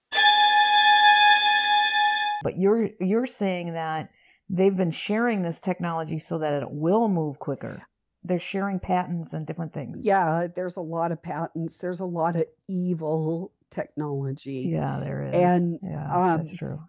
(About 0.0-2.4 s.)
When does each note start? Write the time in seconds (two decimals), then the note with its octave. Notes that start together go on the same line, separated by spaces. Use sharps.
0.12 G#5 A6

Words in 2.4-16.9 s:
But you're you're saying that they've been sharing this technology so that it will move quicker they're sharing patents and different things. Yeah, there's a lot of patents. There's a lot of evil technology. Yeah, there is. And yeah, um, that's true.